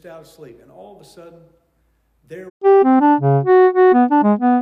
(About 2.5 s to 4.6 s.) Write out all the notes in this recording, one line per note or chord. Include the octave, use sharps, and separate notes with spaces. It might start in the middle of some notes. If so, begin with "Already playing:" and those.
G4
C4
D4
C#3
F#4
F#4
B3
D4
G#3
B3